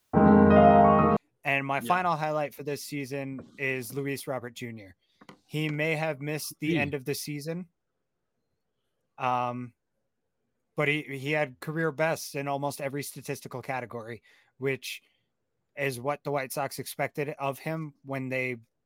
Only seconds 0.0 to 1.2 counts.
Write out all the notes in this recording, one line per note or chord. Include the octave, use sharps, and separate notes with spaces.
F2 D#3 G#3
D#5
F5
A#5
C#6
D#3 G#3 D#6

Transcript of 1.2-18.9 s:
And my Yeah. final highlight for this season is Luis Robert Jr. He may have missed the Hmm. end of the season. Um, but he, he had career bests in almost every statistical category, which is what the White Sox expected of him when they